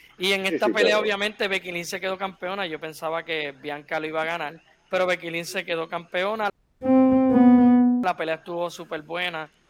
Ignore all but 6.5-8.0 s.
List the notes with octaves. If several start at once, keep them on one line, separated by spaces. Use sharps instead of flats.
C4
B3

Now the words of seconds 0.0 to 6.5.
Y en esta pelea, obviamente, Becky Lynch se quedó campeona. Yo pensaba que Bianca lo iba a ganar, pero Becky Lynch se quedó campeona.